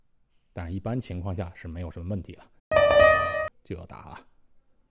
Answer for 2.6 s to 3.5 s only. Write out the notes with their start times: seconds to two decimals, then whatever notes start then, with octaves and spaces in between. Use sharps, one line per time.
2.71 D#5
2.76 D5
2.91 D5
3.00 D#5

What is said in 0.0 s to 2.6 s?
但是，一般情况下是没有什么问题了，